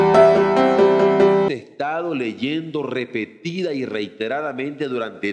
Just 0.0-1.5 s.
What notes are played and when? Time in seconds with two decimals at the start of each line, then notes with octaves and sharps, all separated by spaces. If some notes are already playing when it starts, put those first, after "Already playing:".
Already playing: E2 G3
0.14 G3 E5
0.35 G3
0.57 C4
0.78 G3
0.99 G3
1.20 G3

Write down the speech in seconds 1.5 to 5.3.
estado leyendo repetida y reiteradamente durante